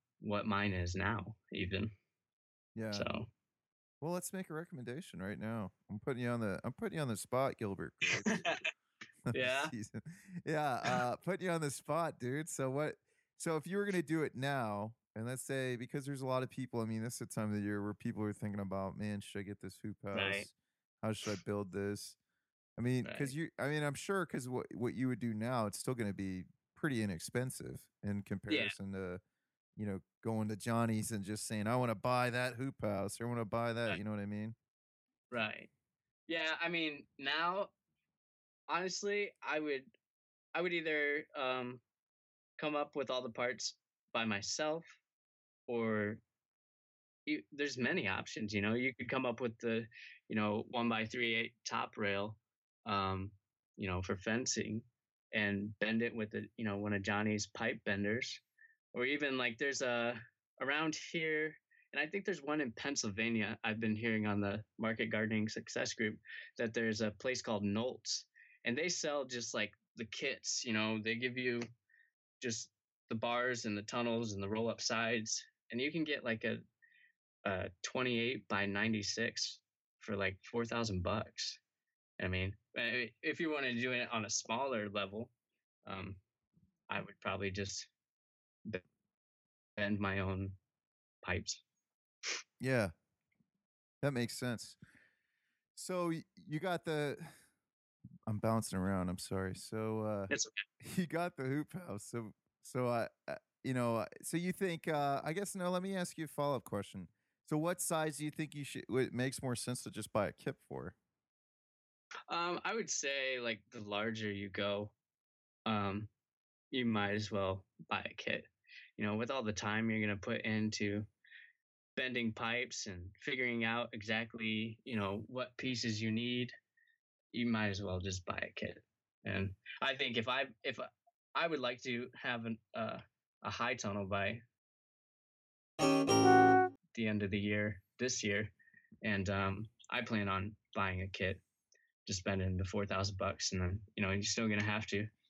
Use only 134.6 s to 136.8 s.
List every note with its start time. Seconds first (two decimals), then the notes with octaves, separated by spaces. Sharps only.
135.79 D#3 C#4 G4
136.07 A1 G4 A#4
136.22 F#4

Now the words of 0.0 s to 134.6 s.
what mine is now, even. Yeah. So, Well, let's make a recommendation right now. I'm putting you on the I'm putting you on the spot, Gilbert. Yeah? Yeah, uh putting you on the spot, dude. So what so if you were gonna do it now, and let's say because there's a lot of people, I mean, this is the time of the year where people are thinking about, man, should I get this hoop house? Right. How should I build this? I mean, because Right. you I mean, I'm sure because what what you would do now, it's still gonna be pretty inexpensive in comparison to you know, going to Johnny's and just saying, I want to buy that hoop house or I want to buy that. Right. You know what I mean? Right. Yeah, I mean, now honestly, I would I would either um come up with all the parts by myself or you, there's many options, you know. You could come up with the, you know, one by three eight top rail, um, you know, for fencing and bend it with the, you know, one of Johnny's pipe benders. Or even like there's a around here and I think there's one in Pennsylvania. I've been hearing on the Market Gardening Success Group that there's a place called Nolt's, and they sell just like the kits. You know, they give you just the bars and the tunnels and the roll up sides, and you can get like a, a 28 by 96 for like four thousand bucks. I mean, eh, if you wanted to do it on a smaller level, um, I would probably just bend my own pipes. Yeah. That makes sense. So you got the I'm bouncing around. I'm sorry. So uh okay. you got the hoop house. So so I uh, you know, uh, so you think uh I guess no, let me ask you a follow-up question. So, what size do you think you should? It makes more sense to just buy a kit for. Um, I would say like the larger you go, um, you might as well buy a kit. You know, with all the time you're gonna put into bending pipes and figuring out exactly, you know, what pieces you need, you might as well just buy a kit. And I think if I if I would like to have an, uh, a high tunnel by